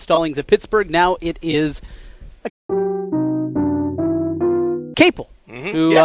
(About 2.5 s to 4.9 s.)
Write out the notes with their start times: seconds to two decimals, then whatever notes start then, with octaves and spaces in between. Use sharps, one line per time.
2.69 F#3 G4
3.12 C3 D#4
3.55 F#2 D4
3.98 D#3 E4
4.41 B3 F4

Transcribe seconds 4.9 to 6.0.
Capel who Mm-hmm. Yeah.